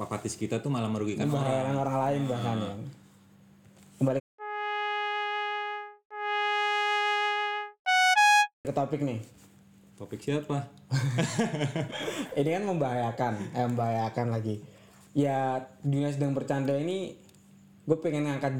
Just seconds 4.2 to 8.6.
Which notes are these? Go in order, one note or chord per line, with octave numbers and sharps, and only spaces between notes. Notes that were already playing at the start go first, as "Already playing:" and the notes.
G#4
G#4
F#5
G#5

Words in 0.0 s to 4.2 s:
apatis kita tuh malah merugikan orang. orang lain bahkan ya. Kembali